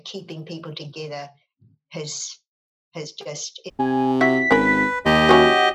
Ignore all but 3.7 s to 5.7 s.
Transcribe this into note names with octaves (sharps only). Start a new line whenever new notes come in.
C3 G#5
E4 F#4 E5 B6
G#1 C#4 A#4 B4 B5
D#2 G4 D#5
F#3 C#4 E4 F#4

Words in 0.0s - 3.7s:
keeping people together has has just,